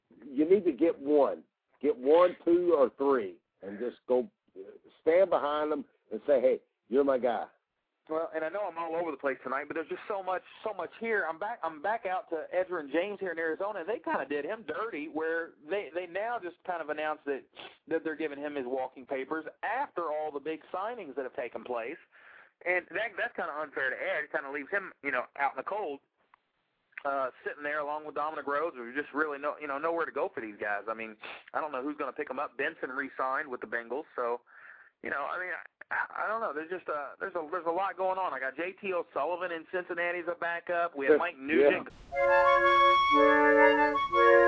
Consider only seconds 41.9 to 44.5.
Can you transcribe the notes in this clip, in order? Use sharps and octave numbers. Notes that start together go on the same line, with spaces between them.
F4 C#5 F5
A5
C#6
C#6
D4 A4 C#5
A#5
A5
C#6
F4 A#4 C#5 C#6